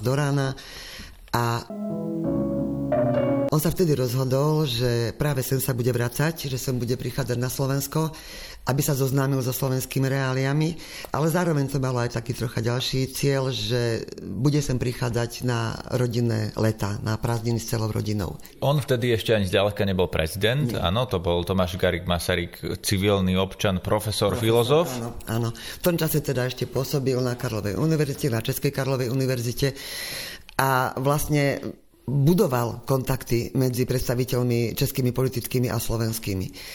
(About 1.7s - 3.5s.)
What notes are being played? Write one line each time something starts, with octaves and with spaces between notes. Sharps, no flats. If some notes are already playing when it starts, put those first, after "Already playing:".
Already playing: G#3 E5
E3
C#2 C#5
C#3
B2 D5
C#5
C#4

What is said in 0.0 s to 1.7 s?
do rána a